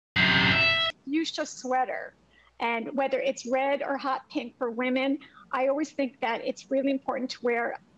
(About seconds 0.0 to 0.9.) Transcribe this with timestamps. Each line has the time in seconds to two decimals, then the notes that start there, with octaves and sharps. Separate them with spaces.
0.16 F#2 C3
0.52 E5